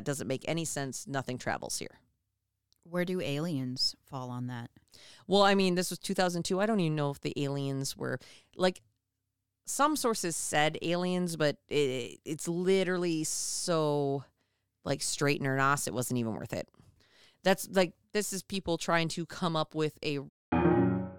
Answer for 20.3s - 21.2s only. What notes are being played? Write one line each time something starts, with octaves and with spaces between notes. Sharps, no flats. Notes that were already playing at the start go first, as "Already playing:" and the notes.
E2
F3
D#3
A#2
F#2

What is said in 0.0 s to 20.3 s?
doesn't make any sense. Nothing travels here. Where do aliens fall on that? Well, I mean, this was 2002. I don't even know if the aliens were like some sources said aliens, but it, it's literally so like straight and nos, it wasn't even worth it. That's like this is people trying to come up with a